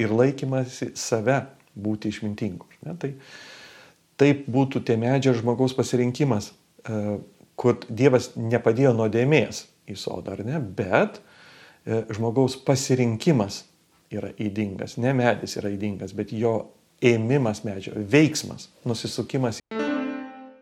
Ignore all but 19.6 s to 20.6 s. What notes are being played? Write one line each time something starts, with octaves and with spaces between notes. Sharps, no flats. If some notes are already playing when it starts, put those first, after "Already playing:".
A3
D4
C4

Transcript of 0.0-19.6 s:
ir laikymasi save būti išmintingu. Ne? Tai, taip būtų tie medžiai žmogaus pasirinkimas, e, kur Dievas nepadėjo nuodėmės į sodą, ar ne, bet e, žmogaus pasirinkimas yra įdingas, ne medis yra įdingas, bet jo ėmimas medžio, veiksmas, nusisukimas